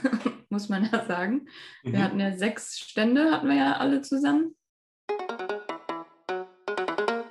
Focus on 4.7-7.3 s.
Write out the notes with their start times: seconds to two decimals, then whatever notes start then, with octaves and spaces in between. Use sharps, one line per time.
5.09 G#4
5.19 F#4
5.29 A#3
5.39 F#3
5.49 G#3
5.69 E3
5.89 E3
6.29 F#3
6.68 G#3
6.77 F#3
6.88 E3
6.98 G#3
7.08 A#3